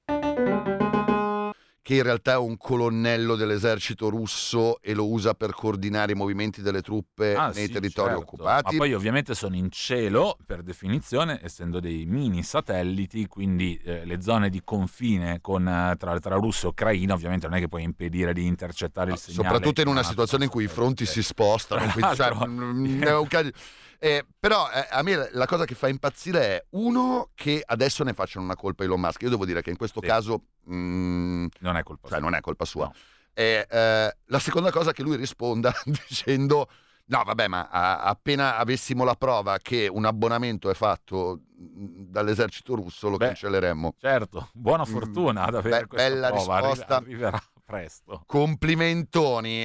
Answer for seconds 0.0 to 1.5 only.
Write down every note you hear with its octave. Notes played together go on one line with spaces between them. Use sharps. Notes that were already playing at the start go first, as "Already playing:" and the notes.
D4
D4
B3
G3
G#3
G3
G#3
G#3
G#3